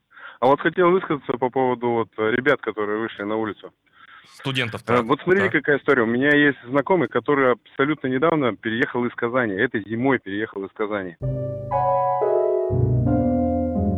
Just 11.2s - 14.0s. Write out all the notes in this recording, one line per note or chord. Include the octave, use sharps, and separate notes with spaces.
G#1 C3 D5
C#5 F#5 G#5 B5
F#4 G#4 A4 B4 D#5 E5
C2 G2 B2 D3 A#3
E2 B3 D4 C5 F5
E2 G2 F#3 G#3